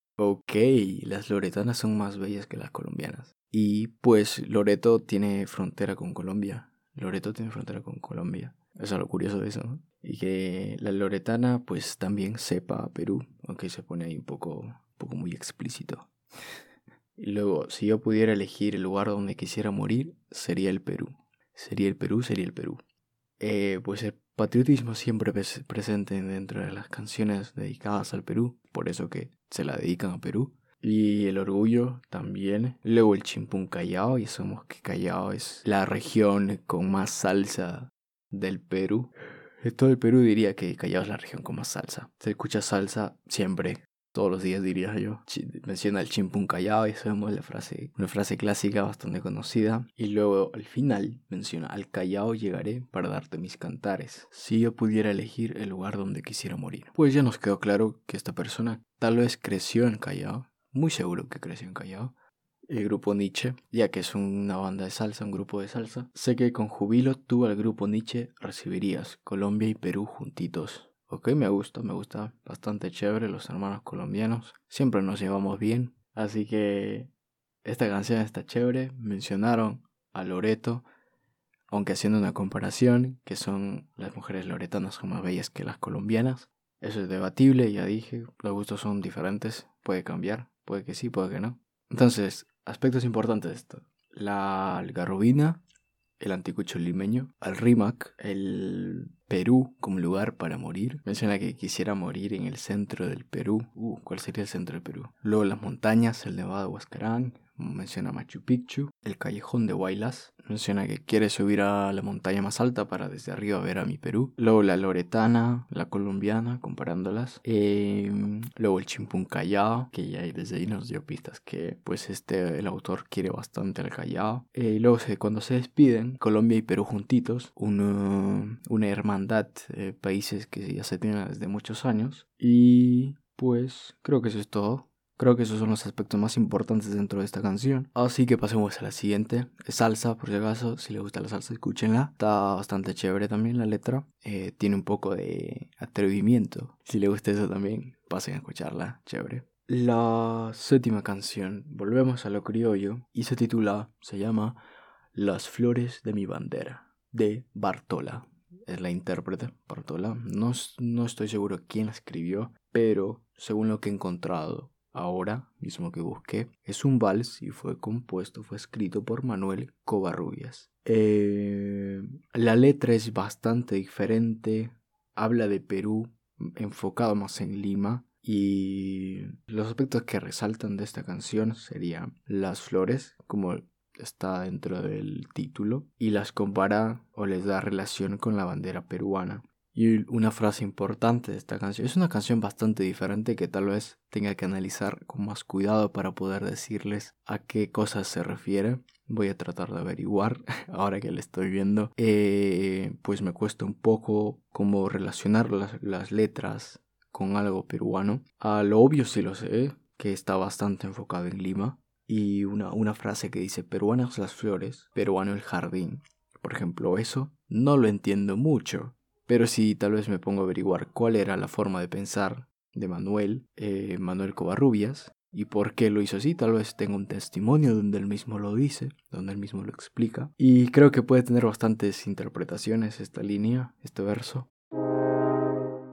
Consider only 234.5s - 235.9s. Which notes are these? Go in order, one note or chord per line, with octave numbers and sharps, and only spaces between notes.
C3 D#4 G#4